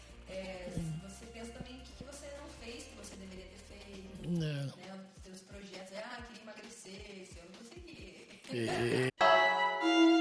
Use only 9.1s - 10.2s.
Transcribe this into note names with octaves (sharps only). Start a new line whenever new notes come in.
F#3 G#4 E5 B5
E4 F5